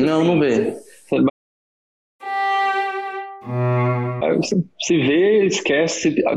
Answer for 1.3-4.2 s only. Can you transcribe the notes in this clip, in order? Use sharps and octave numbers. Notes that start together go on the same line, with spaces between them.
G4
B2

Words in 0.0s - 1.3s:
Não, não vê.